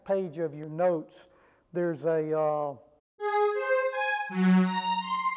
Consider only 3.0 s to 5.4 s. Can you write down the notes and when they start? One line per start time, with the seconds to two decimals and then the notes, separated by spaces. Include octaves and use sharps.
3.18 G#4
3.54 C5
3.91 G#5
4.29 F#3
4.62 A#5
4.99 C6